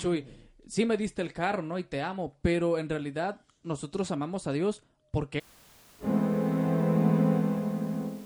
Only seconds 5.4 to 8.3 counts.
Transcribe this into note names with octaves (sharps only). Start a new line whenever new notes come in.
E3 G#3 A3 B3 C4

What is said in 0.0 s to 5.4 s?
Chuy, sí me diste el carro, ¿no? Y te amo, pero en realidad nosotros amamos a Dios porque